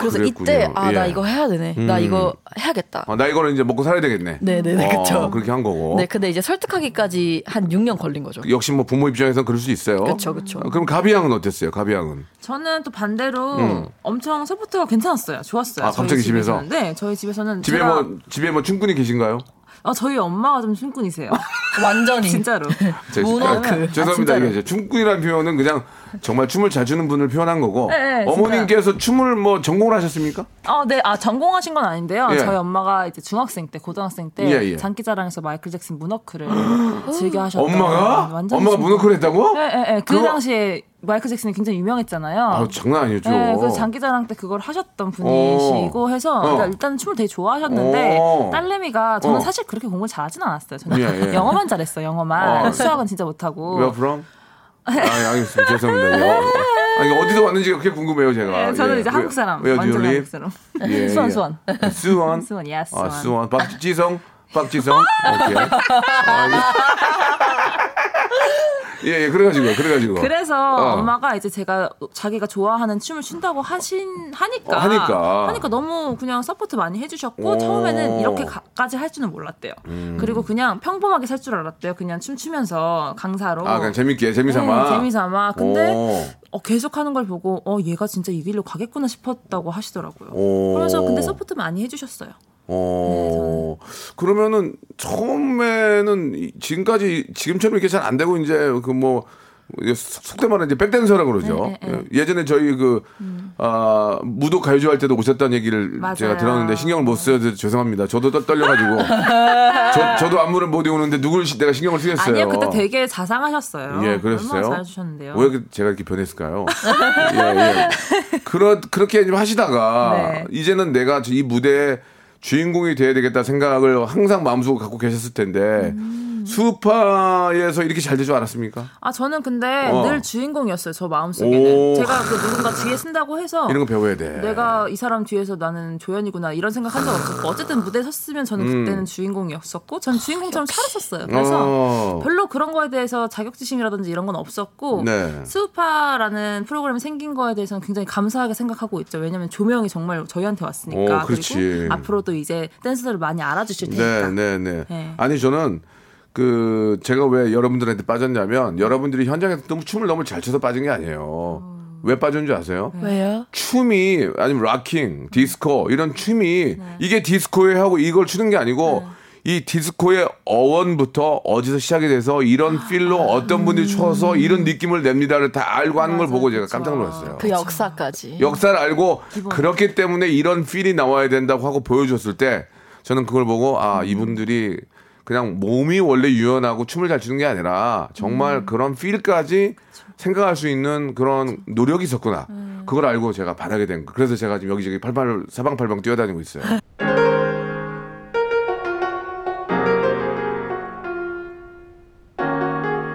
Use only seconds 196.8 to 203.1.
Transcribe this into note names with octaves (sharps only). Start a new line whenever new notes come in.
D#3 G#3 C#4 C#5
C5
A#4
C5
A#4
A#4
F#4
F4
F#4
F#4
F2 C3 F#3 A#3 D#4 G#4
A#4
C5
G#4
G#4
F#4
F4
D#3 A#3 C#4 F#4
F#4
G#4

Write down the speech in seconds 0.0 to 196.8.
그래서 그랬군요. 이때, 아, 나 예. 이거 해야 되네. 나 음. 이거 해야겠다. 아, 나 이거는 이제 먹고 살아야 되겠네. 네네네, 어, 그쵸. 그렇게 한 거고. 네, 근데 이제 설득하기까지 한 6년 걸린 거죠. 역시 뭐 부모 입장에서는 그럴 수 있어요. 그쵸. 어, 그럼 가비양은 어땠어요? 가비양은? 저는 또 반대로 음. 엄청 support가 괜찮았어요. 좋았어요. 아, 갑자기 집에서? 네, 저희 집에서는 집에 제가 뭐 집에 뭐 충분히 계신가요? 아, 저희 엄마가 좀 춤꾼이세요. 완전히 진짜로. 제- 문워크. 아, 아, 죄송합니다. 이게 춤꾼이라는 표현은 그냥 정말 춤을 잘 추는 분을 표현한 거고 네, 네, 어머님께서 춤을 뭐 전공을 하셨습니까? 어, 네, 아, 전공하신 건 아닌데요. 예. 저희 엄마가 이제 중학생 때, 고등학생 때, 예, 예. 장기자랑에서 마이클 잭슨 moonwalk를 즐겨 하셨던. 엄마가 완전 엄마가 춤- moonwalk를 했다고? 예, 예, 예. 그 그거- 당시에 마이클 잭슨이 굉장히 유명했잖아요. 아, 장난 아니었죠. 네, 그래서 장기자랑 때 그걸 하셨던 분이시고 해서 어. 그러니까 일단 춤을 되게 좋아하셨는데 어. 딸내미가 저는 어. 사실 그렇게 공부를 잘하진 않았어요. 저는 예, 예. 영어만 잘했어요. 영어만 어. 수학은 진짜 못하고. Where from? 아, 알겠습니다. 죄송합니다. 여- 아니, 어디서 왔는지가 그렇게 궁금해요, 제가. 네, 저는 예. 이제 한국 사람 Where do you 완전 live? 한국 사람. 예, 수원 예. 수원. 수원. 수원, 예, 아, 수원. 수원. 박지성. 박지성. 오케이. 아, 예, 예, 그래가지고요, 그래가지고. 그래서 어. 엄마가 이제 제가 자기가 좋아하는 춤을 춘다고 하신 하니까 어, 하니까. 하니까 너무 그냥 support 많이 해주셨고 오. 음. 처음에는 이렇게까지 할 줄은 몰랐대요. 그리고 그냥 평범하게 살 줄 알았대요. 그냥 춤추면서 강사로. 아, 그냥 재밌게, 재미삼아. 네, 재미삼아. 근데 오. 어, 계속 하는 걸 보고 어 얘가 진짜 이 길로 가겠구나 싶었다고 하시더라고요. 오. 그래서 근데 support 많이 해주셨어요. 어, 그러면은 처음에는 이- 지금까지 지금처럼 이렇게 잘 안 되고 이제 그뭐 속되게 말하는 이제 백댄서라고 그러죠. 네, 네, 네. 예, 예전에 저희 그 아, 무도 가요제 할 때도 오셨다는 얘기를 맞아요. 제가 들었는데 신경을 못 써서 죄송합니다. 저도 떨- 떨려가지고 저, 저도 안무를 못 외우는데 누굴 시- 내가 신경을 쓰겠어요. 아니요 그때 되게 자상하셨어요. 예, 그랬어요. 잘해주셨는데요. 왜 그- 제가 이렇게 변했을까요? 예, 예. 그렇, 그렇게 좀 하시다가, 네. 이제는 내가 이 무대의 주인공이 돼야 되겠다 생각을 항상 마음속에 갖고 계셨을 텐데, 음. 수파에서 이렇게 잘될줄 알았습니까? 아 저는 근데 어. 늘 주인공이었어요. 저 마음속에는 오. 제가 그 누군가 뒤에 쓴다고 해서 이런 거 배워야 돼. 내가 이 사람 뒤에서 나는 조연이구나 이런 생각 한 적 없었고 어쨌든 무대에 섰으면 저는 그때는 주인공이었었고 전 주인공처럼 살았었어요. 그래서 음. 어. 별로 그런 거에 대해서 자격지심이라든지 이런 건 없었고 네. 스우파라는 프로그램이 생긴 거에 대해서는 굉장히 감사하게 생각하고 있죠. 왜냐하면 조명이 정말 저희한테 왔으니까 오. 그리고 앞으로도 이제 댄서들을 많이 알아주실 테니까. 네, 네, 네, 네. 아니, 저는 그, 제가 왜 여러분들한테 빠졌냐면, 여러분들이 현장에서 너무 춤을 너무 잘 춰서 빠진 게 아니에요. 왜 빠진 줄 아세요? 왜요? 춤이 아니면 locking, 디스코 이런 춤이 이게 디스코에 하고 이걸 추는 게 아니고 이 디스코의 어원부터 어디서 시작이 돼서 이런 feel로 어떤 분들이 춰서 이런 느낌을 냅니다를 다 알고 하는 걸 보고 제가 깜짝 놀랐어요. 그 역사까지. 역사를 알고 그렇기 때문에 이런 필이 나와야 된다고 하고 보여줬을 때 저는 그걸 보고 아 이분들이 그냥 몸이 원래 유연하고 춤을 잘 추는 게 아니라 정말 그런 필까지 생각할 수 있는 그런 노력이 있었구나. 그걸 알고 제가 반하게 된 거. 그래서 제가 지금 여기저기 팔팔 사방팔방 뛰어다니고 있어요.